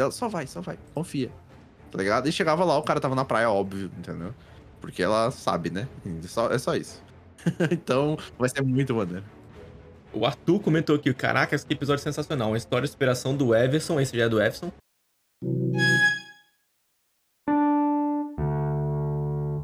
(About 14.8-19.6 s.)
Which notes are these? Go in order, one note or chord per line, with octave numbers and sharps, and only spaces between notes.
C3 E3 F#3
G#5 G#6
D4
D2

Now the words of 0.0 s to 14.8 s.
Ela, só vai, só vai, confia. Tá ligado? E chegava lá, o cara tava na praia, óbvio, entendeu? Porque ela sabe, né? É só, é só isso. então, vai ser muito maneiro. O Arthur comentou aqui, caraca, esse episódio é sensacional. Uma história de inspiração do Everson, esse já é do Everson.